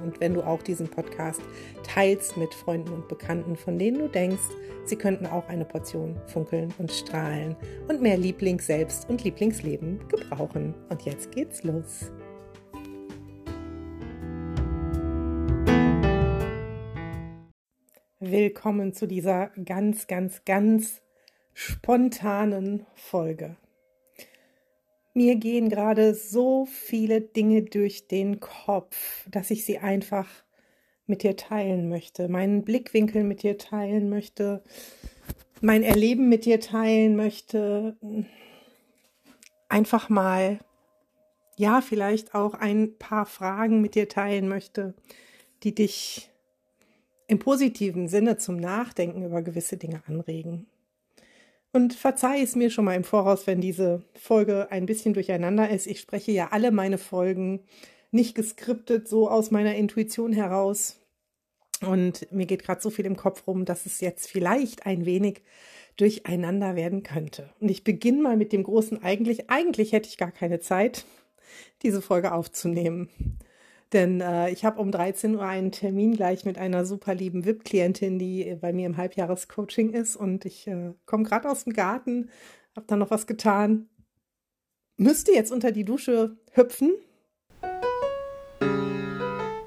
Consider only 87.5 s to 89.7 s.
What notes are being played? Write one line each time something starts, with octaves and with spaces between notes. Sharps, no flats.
F#4
B4
C#5
C#3 G3
B4
A4